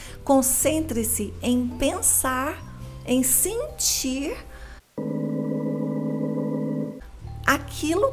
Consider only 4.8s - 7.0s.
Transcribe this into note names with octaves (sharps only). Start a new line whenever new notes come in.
D#3 G#3 A3 C4 D4 B4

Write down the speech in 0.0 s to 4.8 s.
concentre-se em pensar, em sentir